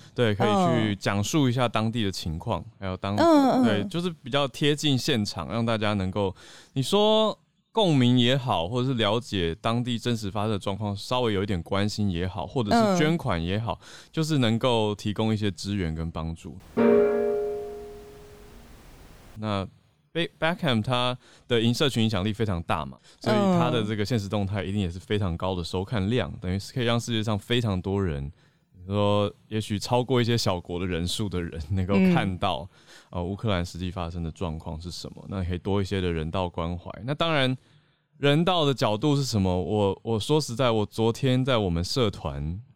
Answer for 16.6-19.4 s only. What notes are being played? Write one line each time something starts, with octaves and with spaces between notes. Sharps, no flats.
A#3 G#4 A#4 C#5 D5